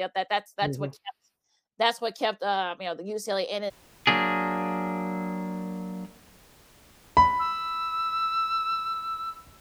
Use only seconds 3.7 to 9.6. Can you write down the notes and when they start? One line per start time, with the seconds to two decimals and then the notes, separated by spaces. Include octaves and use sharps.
4.07 F#3 A#3 D4 G#4
7.17 B5
7.39 E6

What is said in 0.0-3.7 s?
that that's that's mm-hmm. what kept that's what kept uh, you know the UCLA in it